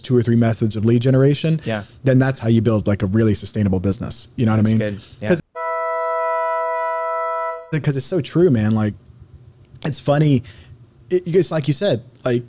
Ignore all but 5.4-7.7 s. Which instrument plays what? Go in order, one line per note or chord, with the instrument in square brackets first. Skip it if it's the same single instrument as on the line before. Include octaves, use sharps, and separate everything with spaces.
[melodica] B4 E5